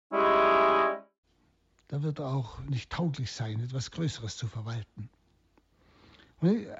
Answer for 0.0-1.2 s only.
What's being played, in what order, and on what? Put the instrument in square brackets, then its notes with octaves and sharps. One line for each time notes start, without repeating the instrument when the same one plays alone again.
[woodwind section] G3 G#3 C#4 D#4 E4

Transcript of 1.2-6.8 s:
dann wird er auch nicht tauglich sein, etwas Größeres zu verwalten. Und